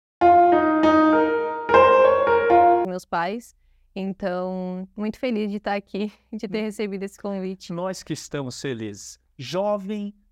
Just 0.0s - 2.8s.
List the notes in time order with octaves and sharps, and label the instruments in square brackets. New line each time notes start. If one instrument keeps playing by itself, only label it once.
[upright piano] F4
D#4
D#4
A#4
A#4
C5
C#5
A#4
F4